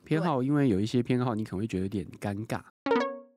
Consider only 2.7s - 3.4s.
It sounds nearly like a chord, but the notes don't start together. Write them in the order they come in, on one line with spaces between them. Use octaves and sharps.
C#4 A#4 B3 C#5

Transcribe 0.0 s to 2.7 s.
偏好，因为有一些偏好，你可能会觉得有点尴尬。